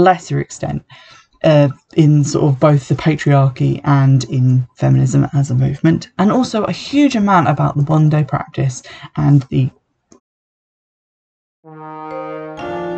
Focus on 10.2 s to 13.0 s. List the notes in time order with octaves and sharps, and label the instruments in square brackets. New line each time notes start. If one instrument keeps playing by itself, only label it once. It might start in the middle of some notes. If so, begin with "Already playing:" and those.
[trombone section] D#3
[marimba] C5
[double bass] F2 D4 [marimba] F4 F5 G#5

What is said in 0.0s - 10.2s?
lesser extent uh, in sort of both the patriarchy and in feminism as a movement, and also a huge amount about the Bondo practice and the